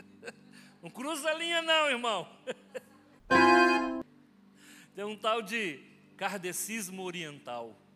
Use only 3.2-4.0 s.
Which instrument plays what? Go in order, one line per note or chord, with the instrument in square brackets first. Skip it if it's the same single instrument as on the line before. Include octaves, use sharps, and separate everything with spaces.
[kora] C4 E4 [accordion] F4 G#5 G6